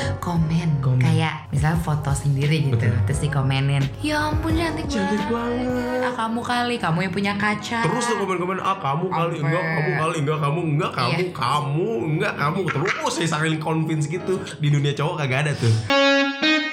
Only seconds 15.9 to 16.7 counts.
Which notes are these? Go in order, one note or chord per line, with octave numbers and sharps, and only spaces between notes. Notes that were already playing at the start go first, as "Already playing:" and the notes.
Already playing: C#4
D#4